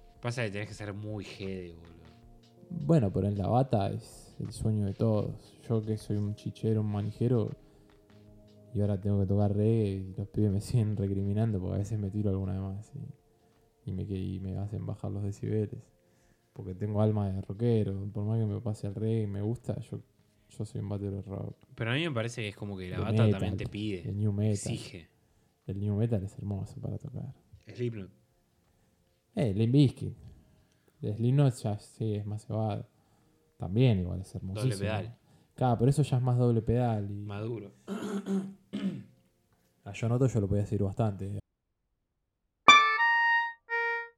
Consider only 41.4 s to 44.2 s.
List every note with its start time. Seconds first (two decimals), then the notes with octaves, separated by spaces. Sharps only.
42.68 A4 D6
42.99 A#5
43.70 A#4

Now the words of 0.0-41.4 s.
Pasa que tenés que ser muy jede, boludo. Bueno, pero en la bata es el sueño de todos. Yo que soy un chichero, un manijero, y ahora tengo que tocar reggae y los pibes me siguen recriminando porque a veces me tiro alguna de más y, y me, y me hacen bajar los decibeles. Porque tengo alma de rockero. Por más que me pase el reggae y me gusta, yo, yo soy un batero de rock. Pero a mí me parece que es como que la De bata metal, también te pide. El new metal. Exige. El new metal es hermoso para tocar. Slipknot. Eh, Limp Bizkit. Slipknot ya sí es más cebado. También igual es hermosísimo. Doble pedal. Claro, pero eso ya es más doble pedal. Y Maduro. a Yonoto yo lo podía seguir bastante.